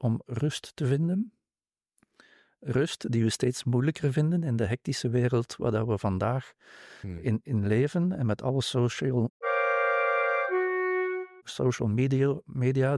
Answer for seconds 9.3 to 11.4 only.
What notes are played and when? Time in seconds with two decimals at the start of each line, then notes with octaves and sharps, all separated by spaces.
9.43 A#4 C5 C#5 F5 G5 D6
10.50 F#4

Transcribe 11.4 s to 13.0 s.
social media, media